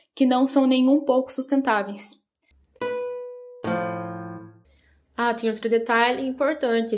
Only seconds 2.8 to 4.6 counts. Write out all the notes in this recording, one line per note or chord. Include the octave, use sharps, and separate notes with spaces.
B4
A2 F3